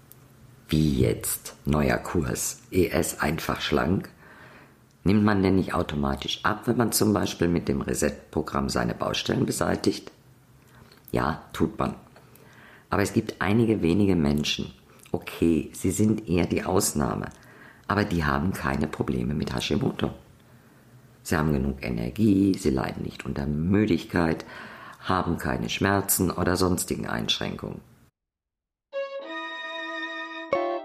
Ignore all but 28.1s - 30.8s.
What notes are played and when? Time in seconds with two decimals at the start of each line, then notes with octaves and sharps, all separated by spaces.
28.94 C#5
29.24 E4 D#6 A#6
30.53 D#4 F4 G4 C#5 E5